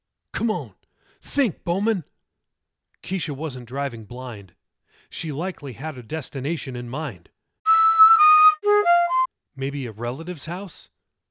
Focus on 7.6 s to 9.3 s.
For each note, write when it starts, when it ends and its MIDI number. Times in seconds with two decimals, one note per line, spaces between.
7.67 8.16 88
8.18 8.49 87
8.64 8.83 68
8.84 9.06 77
9.09 9.23 84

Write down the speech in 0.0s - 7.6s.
Come on, think, Bowman! Kisha wasn't driving blind. She likely had a destination in mind.